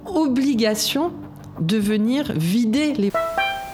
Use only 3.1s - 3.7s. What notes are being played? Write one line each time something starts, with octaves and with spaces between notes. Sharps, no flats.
E5
G5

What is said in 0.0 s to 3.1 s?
obligation de venir vider les